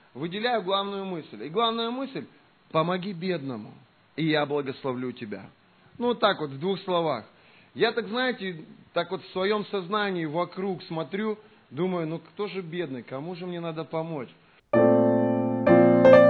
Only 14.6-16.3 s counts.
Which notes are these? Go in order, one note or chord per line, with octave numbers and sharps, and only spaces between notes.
A#2 A3 C4 D5
A#2 F3 C4 D5
C5
D5